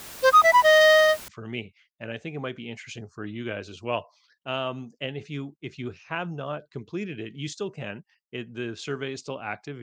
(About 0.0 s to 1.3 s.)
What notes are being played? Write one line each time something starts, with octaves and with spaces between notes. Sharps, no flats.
C5
D#6
E5
B5
D#5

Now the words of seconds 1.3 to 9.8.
for me. And I think it might be interesting for you guys as well. Um, and if you if you have not completed it, you still can. It, the survey is still active.